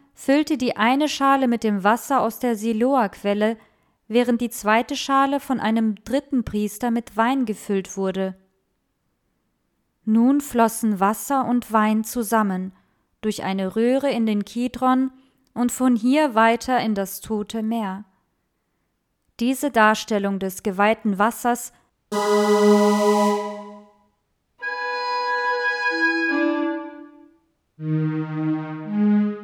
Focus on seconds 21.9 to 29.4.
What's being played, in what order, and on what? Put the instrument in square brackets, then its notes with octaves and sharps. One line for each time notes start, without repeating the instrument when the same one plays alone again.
[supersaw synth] G#3 B5
[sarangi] B4 [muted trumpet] G#5
[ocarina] E4
[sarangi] D4
[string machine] D#3
G#3